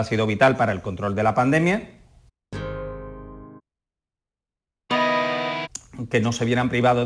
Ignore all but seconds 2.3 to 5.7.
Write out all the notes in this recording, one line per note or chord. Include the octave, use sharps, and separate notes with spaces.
G1 G#2 C3 D#3
D#3 B3 E4 D#5